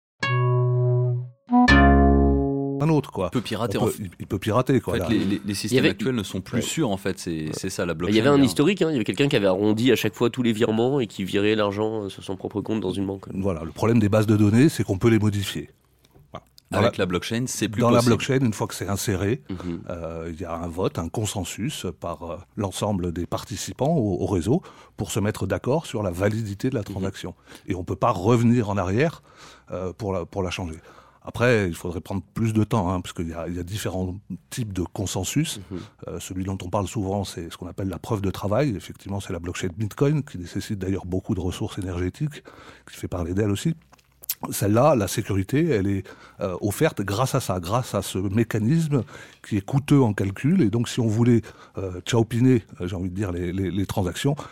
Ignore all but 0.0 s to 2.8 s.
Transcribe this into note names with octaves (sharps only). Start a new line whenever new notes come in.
B2 C#5
B3
C#2 C#3 F4 D5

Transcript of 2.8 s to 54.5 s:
un autre, quoi. Il peut pirater. En il, peut pirater, En quoi. fait, Là, les, les- les systèmes avait- actuels ne sont plus sûrs, en fait. C'est c'est ça la blockchain. Il y avait un bien. historique, hein, il y avait quelqu'un qui avait arrondi à chaque fois tous les virements et qui virait l'argent euh, sur son propre compte dans une banque. Voilà, le problème des bases de données, c'est qu'on peut les modifier. Avec la- la blockchain, c'est plus dans la blockchain, une fois que c'est inséré, Mhm. euh, il y a un vote, un consensus par euh, l'ensemble des participants au, au réseau pour se mettre d'accord sur la validité de la transaction. Et on peut pas revenir en arrière euh, pour, la, pour la changer. Après, il faudrait prendre plus de temps, hein, parce qu'il y a, il y a différents types de consensus. Euh, celui dont on parle souvent, c'est ce qu'on appelle la preuve de travail. Effectivement, c'est la blockchain Bitcoin, qui nécessite d'ailleurs beaucoup de ressources énergétiques, qui fait parler d'elle aussi. Celle-là, la sécurité, elle est euh, offerte grâce à ça, grâce à ce mécanisme qui est coûteux en calcul. Et donc, si on voulait euh, chopiner, euh, j'ai envie de dire, les, les, les transactions,